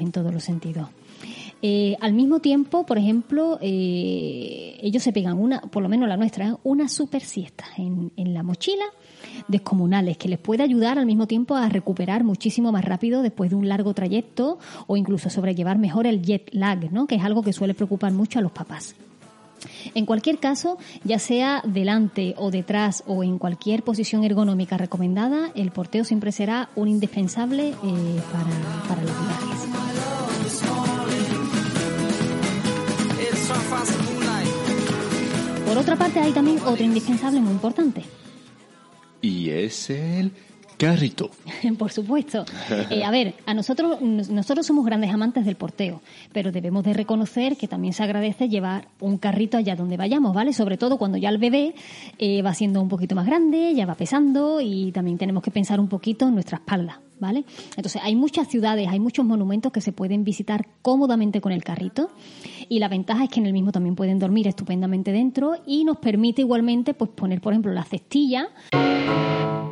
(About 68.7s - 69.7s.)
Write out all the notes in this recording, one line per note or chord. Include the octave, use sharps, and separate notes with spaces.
C#3 A3 D#4 F#4 A#4 C5
A2 D3 D#3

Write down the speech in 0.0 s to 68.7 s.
en todos los sentidos. Eh, al mismo tiempo, por ejemplo, eh, ellos se pegan una, por lo menos la nuestra, una super siesta en, la mochila descomunales que les puede ayudar al mismo tiempo a recuperar muchísimo más rápido después de un largo trayecto o incluso sobrellevar mejor el jet lag, ¿no? que es algo que suele preocupar mucho a los papás. En cualquier caso, ya sea delante o detrás o en cualquier posición ergonómica recomendada, el porteo siempre será un indispensable eh, para los viajes. Por otra parte, hay también otro indispensable muy importante. Y es el carrito. Por supuesto. Eh, a ver, a nosotros nos- nosotros somos grandes amantes del porteo, pero debemos de reconocer que también se agradece llevar un carrito allá donde vayamos, ¿vale? Sobre todo cuando ya el bebé eh, va siendo un poquito más grande, ya va pesando y también tenemos que pensar un poquito en nuestra espalda, ¿vale? Entonces, hay muchas ciudades, hay muchos monumentos que se pueden visitar cómodamente con el carrito y la ventaja es que en el mismo también pueden dormir estupendamente dentro y nos permite igualmente pues poner, por ejemplo, la cestilla,